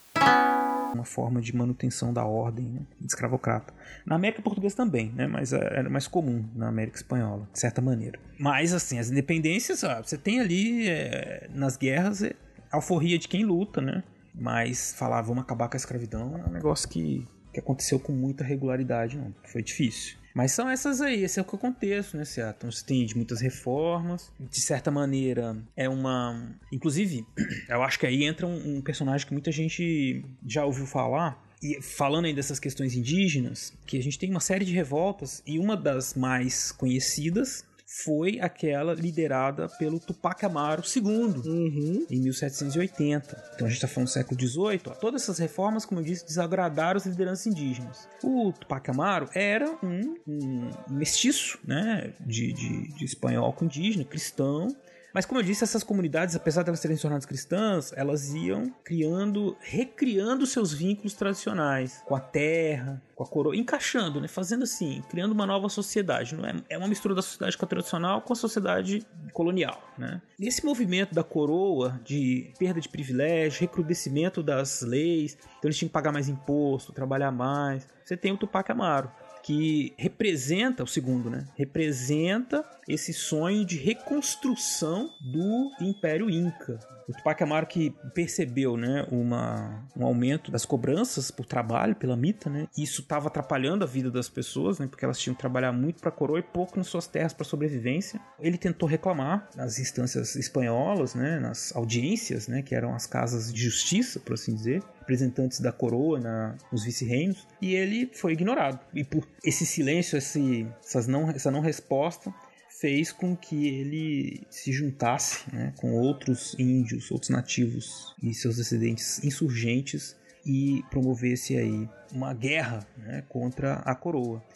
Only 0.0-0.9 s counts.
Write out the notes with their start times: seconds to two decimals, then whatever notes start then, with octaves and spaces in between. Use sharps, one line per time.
0.16 E4
0.21 C#4
0.26 B3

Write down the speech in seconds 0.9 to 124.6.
uma forma de manutenção da ordem né, escravocrata. Na América Portuguesa também, né, mas é, era mais comum na América Espanhola, de certa maneira. Mas, assim, as independências, ó, você tem ali é, nas guerras é, alforria de quem luta, né? Mas falar vamos acabar com a escravidão é um negócio que, que aconteceu com muita regularidade, não. Foi difícil. Mas são essas aí, esse é o que eu contexto, né? Então você tem de muitas reformas, de certa maneira é uma. Inclusive, eu acho que aí entra um, um personagem que muita gente já ouviu falar, e falando aí dessas questões indígenas, que a gente tem uma série de revoltas e uma das mais conhecidas foi aquela liderada pelo Tupac Amaru II, uhum. em 1780. Então a gente está falando do século XVIII. Ó, todas essas reformas, como eu disse, desagradaram as lideranças indígenas. O Tupac Amaru era um, um mestiço, né, de, de, de espanhol com indígena, cristão, mas como eu disse, essas comunidades, apesar de elas serem tornadas cristãs, elas iam criando, recriando seus vínculos tradicionais com a terra, com a coroa, encaixando, né? Fazendo assim, criando uma nova sociedade. Não é, é uma mistura da sociedade tradicional com a sociedade colonial, né? Esse movimento da coroa de perda de privilégio, recrudescimento das leis, então eles tinham que pagar mais imposto, trabalhar mais. Você tem o Tupac Amaro que representa, o segundo, né? Representa esse sonho de reconstrução do Império Inca. O Tupac Amaru que percebeu, né, uma, um aumento das cobranças por trabalho pela mita, né? Isso estava atrapalhando a vida das pessoas, né? Porque elas tinham que trabalhar muito para a coroa e pouco nas suas terras para sobrevivência. Ele tentou reclamar nas instâncias espanholas, né, nas audiências, né, que eram as casas de justiça, por assim dizer, representantes da coroa na, nos vice-reinos, e ele foi ignorado. E por esse silêncio, esse, essas não, essa não resposta, fez com que ele se juntasse né, com outros índios, outros nativos e seus descendentes insurgentes e promovesse aí uma guerra né, contra a coroa.